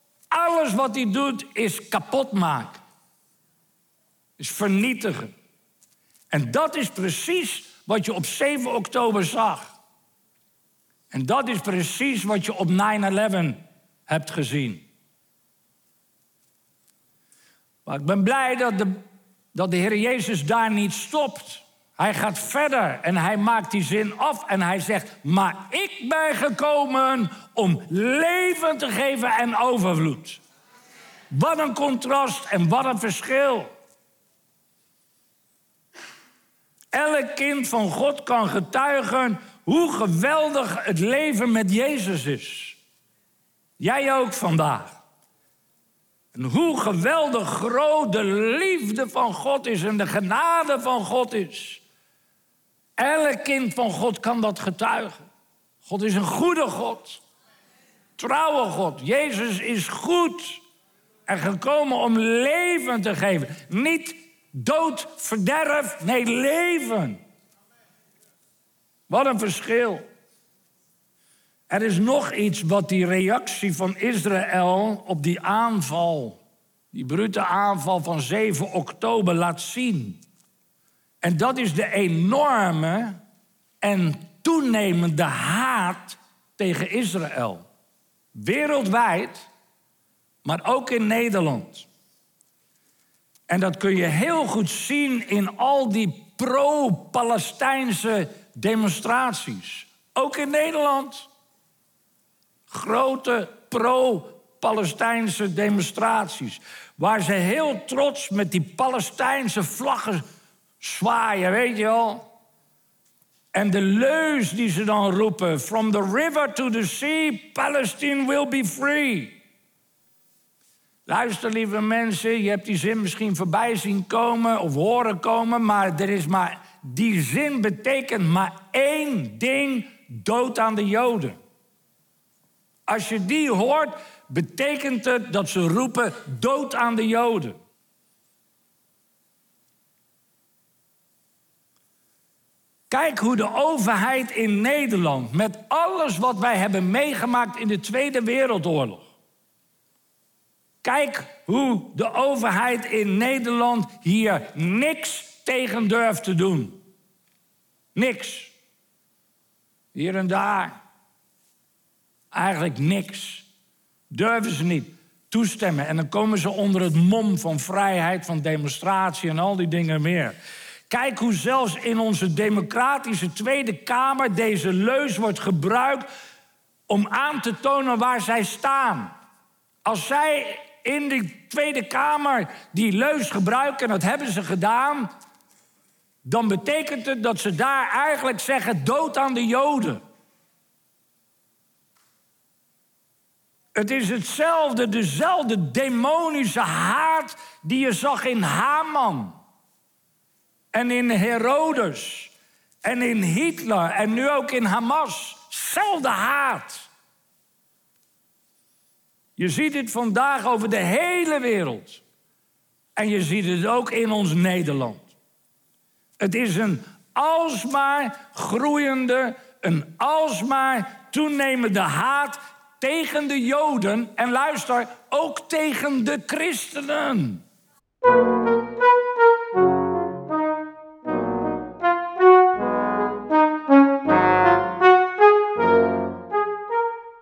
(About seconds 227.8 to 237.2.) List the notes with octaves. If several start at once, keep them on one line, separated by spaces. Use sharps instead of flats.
B1 B2 A#3 B4
A#4
B4
A#4
F#2 C#3 F#3 F#4
F4
D#4
A#1 A#2 F#3 B3 D#4
D#4
F4
F#4
B1 B2 G#3 B3
G#4
D#4
C#4
G#1 G#2 F#3 D#4
F4
F#4
G#4
F#2 F3 A#3 A#4
G#4
A#4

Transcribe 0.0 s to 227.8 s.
alles wat hij doet, is kapot maken. Is vernietigen. En dat is precies wat je op 7 oktober zag. En dat is precies wat je op 9-11 hebt gezien. Maar ik ben blij dat de, dat de Heer Jezus daar niet stopt. Hij gaat verder en hij maakt die zin af en hij zegt: Maar ik ben gekomen om leven te geven en overvloed. Wat een contrast en wat een verschil. Elk kind van God kan getuigen hoe geweldig het leven met Jezus is. Jij ook vandaag. Hoe geweldig groot de liefde van God is en de genade van God is. Elk kind van God kan dat getuigen. God is een goede God. Trouwe God. Jezus is goed. En gekomen om leven te geven. Niet dood, verderf, nee, leven. Wat een verschil. Er is nog iets wat die reactie van Israël op die aanval, die brute aanval van 7 oktober laat zien. En dat is de enorme en toenemende haat tegen Israël. Wereldwijd, maar ook in Nederland. En dat kun je heel goed zien in al die pro-Palestijnse demonstraties. Ook in Nederland. Grote pro-Palestijnse demonstraties. Waar ze heel trots met die Palestijnse vlaggen zwaaien, weet je wel. En de leus die ze dan roepen: From the river to the sea, Palestine will be free. Luister, lieve mensen, je hebt die zin misschien voorbij zien komen of horen komen, maar er is maar die zin betekent maar één ding: dood aan de Joden. Als je die hoort, betekent het dat ze roepen dood aan de Joden. Kijk hoe de overheid in Nederland, met alles wat wij hebben meegemaakt in de Tweede Wereldoorlog. Kijk hoe de overheid in Nederland hier niks tegen durft te doen. Niks. Hier en daar. Eigenlijk niks. Durven ze niet toestemmen. En dan komen ze onder het mom van vrijheid, van demonstratie en al die dingen meer. Kijk hoe zelfs in onze democratische Tweede Kamer deze leus wordt gebruikt om aan te tonen waar zij staan. Als zij in de Tweede Kamer die leus gebruiken, en dat hebben ze gedaan, dan betekent het dat ze daar eigenlijk zeggen: dood aan de Joden. Het is hetzelfde, dezelfde demonische haat die je zag in Haman en in Herodes en in Hitler en nu ook in Hamas. Zelfde haat. Je ziet het vandaag over de hele wereld. En je ziet het ook in ons Nederland. Het is een alsmaar groeiende, een alsmaar toenemende haat tegen de Joden. En luister, ook tegen de christenen.